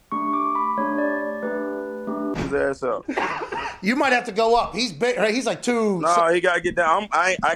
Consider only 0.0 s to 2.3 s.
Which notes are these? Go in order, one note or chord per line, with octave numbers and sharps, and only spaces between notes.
A3 D4 G4 C#6
D6
B5
A3 D4 G4 C#5
D5
D5
A3 D4 G4 B4
A3 D4 G4